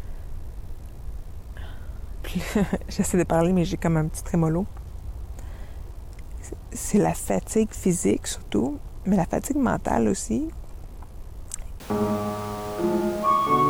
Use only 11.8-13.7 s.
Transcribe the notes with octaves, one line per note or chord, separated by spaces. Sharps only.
G#2 G#4
F3 G#3
C#6 D6
B2 D3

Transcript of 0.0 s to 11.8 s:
J'essaie de parler, mais j'ai comme un petit trémolo. c'est la fatigue physique surtout, mais la fatigue mentale aussi,